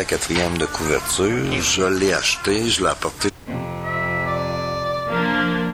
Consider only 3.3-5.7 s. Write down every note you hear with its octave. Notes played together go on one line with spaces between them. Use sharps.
F2 C3
E5
D5
F3 A#3 D4